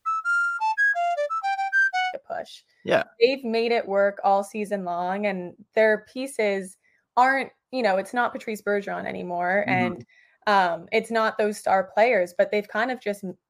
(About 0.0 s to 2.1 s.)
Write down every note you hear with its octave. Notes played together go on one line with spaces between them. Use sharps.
E6
F6
A5
G#6
F5
D5
E6
G5
G5
G6
F#5